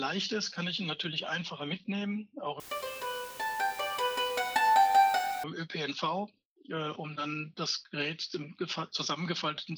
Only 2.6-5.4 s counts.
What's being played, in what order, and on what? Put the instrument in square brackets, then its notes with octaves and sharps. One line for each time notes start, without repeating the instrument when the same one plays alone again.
[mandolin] D5
C5
B4
A5
G5
D5
B4
B4
F#5
A5
G5
G5
F#5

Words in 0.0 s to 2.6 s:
leicht ist, kann ich ihn natürlich einfacher mitnehmen, auch